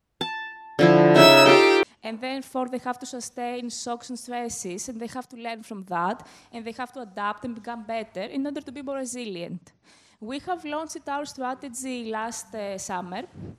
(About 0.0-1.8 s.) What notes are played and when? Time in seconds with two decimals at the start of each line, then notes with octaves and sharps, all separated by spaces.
0.21 A5
0.79 D3 F3 E4
1.16 C#3 D#4 E5 E6
1.46 F4 G4 A4 C5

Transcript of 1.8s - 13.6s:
and therefore they have to sustain shocks and stresses, and they have to learn from that, and they have to adapt and become better in order to be more resilient. We have launched our strategy last uh, summer.